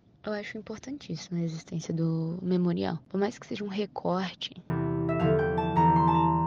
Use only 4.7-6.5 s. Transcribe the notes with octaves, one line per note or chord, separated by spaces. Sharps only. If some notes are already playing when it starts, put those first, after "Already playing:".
Already playing: E2 C3 E3 G3
E5
E2 D3 F3 F5
G5
A5
E2 E3 G3 A#5
C6
A5
A#5